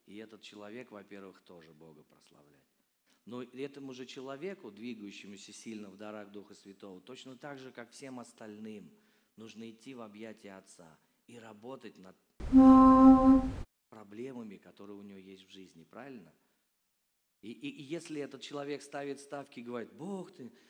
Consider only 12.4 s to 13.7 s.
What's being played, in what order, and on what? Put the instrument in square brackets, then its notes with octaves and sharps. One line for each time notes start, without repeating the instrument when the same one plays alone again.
[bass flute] C4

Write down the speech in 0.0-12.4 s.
И этот человек, во-первых, тоже Бога прославлять. Но этому же человеку, двигающемуся сильно в дарах Духа Святого, точно так же, как всем остальным, нужно идти в объятия Отца и работать над